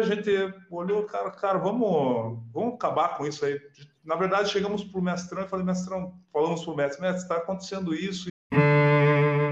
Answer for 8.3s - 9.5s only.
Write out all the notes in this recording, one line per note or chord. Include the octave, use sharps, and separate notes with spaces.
D3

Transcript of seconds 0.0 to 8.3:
gente olhou, cara, cara, vamos, vamos acabar com isso aí. Na verdade, chegamos para o mestrão e falei, mestrão, falamos para o mestre, mestre, está acontecendo isso,